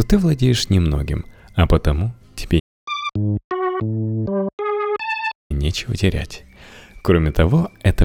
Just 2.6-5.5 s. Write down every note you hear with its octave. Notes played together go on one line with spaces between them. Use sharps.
D6
G#2
F#4
A2
G3
G#4
A5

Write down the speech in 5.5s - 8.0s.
нечего терять. Кроме того, это